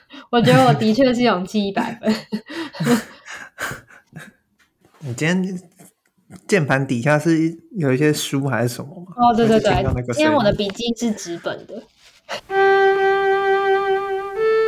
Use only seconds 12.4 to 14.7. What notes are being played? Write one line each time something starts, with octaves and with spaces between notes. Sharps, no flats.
G4
G4
A4